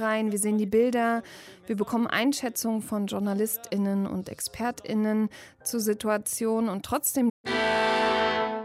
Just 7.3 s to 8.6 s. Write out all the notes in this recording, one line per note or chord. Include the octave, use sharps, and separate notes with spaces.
A3 B3 E4 G4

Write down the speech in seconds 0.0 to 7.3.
rein, wir sehen die Bilder, wir bekommen Einschätzungen von Journalistinnen und Expertinnen zur Situation und trotzdem